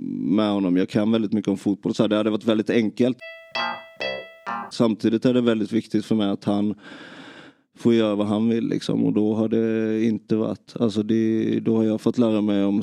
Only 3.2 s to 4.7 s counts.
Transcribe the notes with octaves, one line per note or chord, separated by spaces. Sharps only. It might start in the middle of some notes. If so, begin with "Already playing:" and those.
Already playing: E5
A#2 F3 E5
C2 E5
A#2 G3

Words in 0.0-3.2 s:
med honom. Jag kan väldigt mycket om fotboll. Så det hade varit väldigt enkelt.